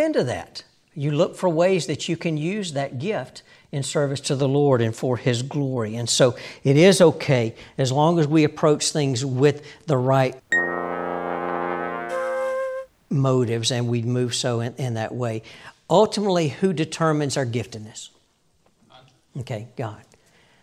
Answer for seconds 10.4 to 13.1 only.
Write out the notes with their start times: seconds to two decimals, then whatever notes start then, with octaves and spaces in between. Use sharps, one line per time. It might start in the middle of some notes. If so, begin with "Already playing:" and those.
10.52 F2 A#2 A#6
12.10 C5